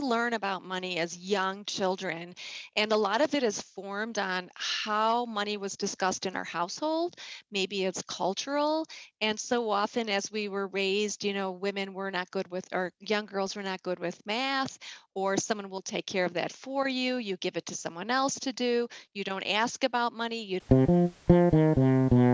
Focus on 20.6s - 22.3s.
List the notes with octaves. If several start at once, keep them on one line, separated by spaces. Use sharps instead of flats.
C3
F3
F3
D#3
C3
B2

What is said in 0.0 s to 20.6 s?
learn about money as young children, and a lot of it is formed on how money was discussed in our household. Maybe it's cultural. And so often, as we were raised, you know, women were not good with, or young girls were not good with math, or someone will take care of that for you. You give it to someone else to do. You don't ask about money. You